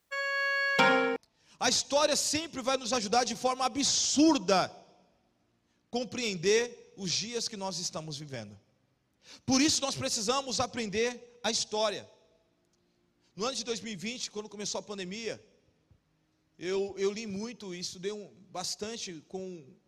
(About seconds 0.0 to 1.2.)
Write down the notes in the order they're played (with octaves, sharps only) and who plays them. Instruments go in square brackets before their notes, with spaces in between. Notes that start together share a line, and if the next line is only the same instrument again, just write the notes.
[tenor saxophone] C#5
[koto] C4 A#4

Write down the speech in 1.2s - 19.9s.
A história sempre vai nos ajudar de forma absurda compreender os dias que nós estamos vivendo. Por isso nós precisamos aprender a história. No ano de 2020, quando começou a pandemia, eu, eu li muito e estudei um, bastante com